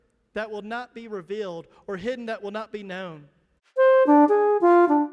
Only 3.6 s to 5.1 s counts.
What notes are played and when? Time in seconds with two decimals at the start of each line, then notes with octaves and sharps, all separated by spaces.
3.77 C5
4.07 D4
4.29 G#4
4.61 F4
4.89 D4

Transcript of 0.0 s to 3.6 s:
that will not be revealed, or hidden that will not be known.